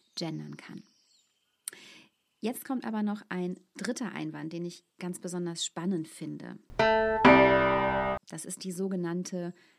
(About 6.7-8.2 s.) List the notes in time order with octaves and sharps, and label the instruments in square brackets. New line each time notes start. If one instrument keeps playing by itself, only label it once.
[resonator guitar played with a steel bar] A3
[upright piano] C2 [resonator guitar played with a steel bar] G3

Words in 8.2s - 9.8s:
Das ist die sogenannte